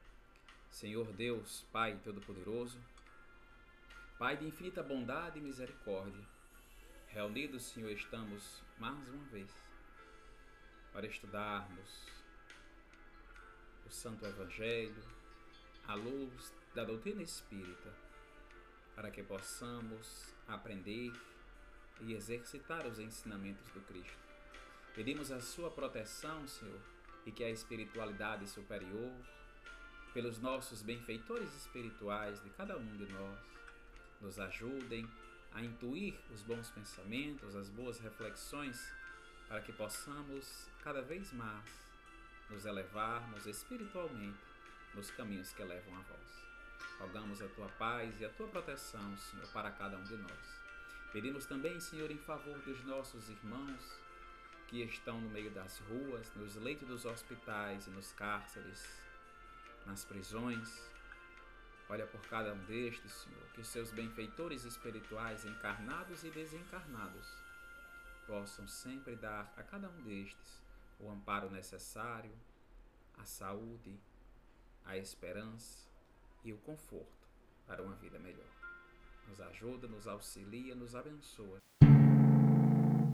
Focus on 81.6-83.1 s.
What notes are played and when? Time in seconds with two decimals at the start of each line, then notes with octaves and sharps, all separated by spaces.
81.81 C#3 E3 A3 A#3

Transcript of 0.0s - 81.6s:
Senhor Deus, Pai Todo-Poderoso, Pai de infinita bondade e misericórdia, reunidos, Senhor, estamos mais uma vez para estudarmos o Santo Evangelho à luz da doutrina espírita, para que possamos aprender e exercitar os ensinamentos do Cristo. Pedimos a sua proteção, Senhor, e que a espiritualidade superior, pelos nossos benfeitores espirituais de cada um de nós, nos ajudem a intuir os bons pensamentos, as boas reflexões, para que possamos cada vez mais nos elevarmos espiritualmente nos caminhos que levam a vós. Rogamos a tua paz e a tua proteção, Senhor, para cada um de nós. Pedimos também, Senhor, em favor dos nossos irmãos que estão no meio das ruas, nos leitos dos hospitais e nos cárceres, nas prisões. Olha por cada um destes, Senhor, que seus benfeitores espirituais, encarnados e desencarnados, possam sempre dar a cada um destes o amparo necessário, a saúde, a esperança e o conforto para uma vida melhor. Nos ajuda, nos auxilia, nos abençoa,